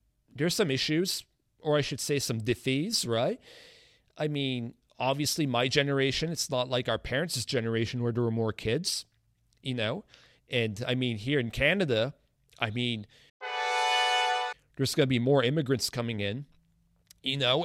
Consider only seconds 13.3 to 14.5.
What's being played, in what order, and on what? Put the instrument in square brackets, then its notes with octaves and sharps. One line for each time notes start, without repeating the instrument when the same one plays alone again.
[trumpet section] G#4 A4 B4 D5 F#5 A5